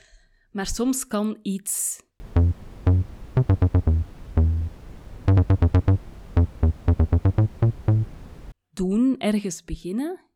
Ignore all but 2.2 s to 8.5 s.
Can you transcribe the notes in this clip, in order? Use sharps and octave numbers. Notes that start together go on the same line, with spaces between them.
F2
F#2
C3
G2
F#2
F#2
E2
E2
G2
F#2
G2
F2
F#2
G2
F2
E2
F2
E2
F2
G2
A2
A#2
A2